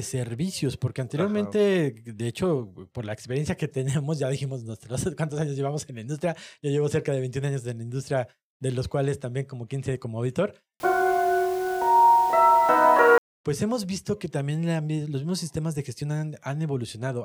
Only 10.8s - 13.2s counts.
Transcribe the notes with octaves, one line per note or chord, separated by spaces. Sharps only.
F4 F#4 F#5
A#5
E5 A#5
B3 D#4 F#5 E6
A#4 C#5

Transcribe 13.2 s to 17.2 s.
pues hemos visto que también los mismos sistemas de gestión han, han, evolucionado.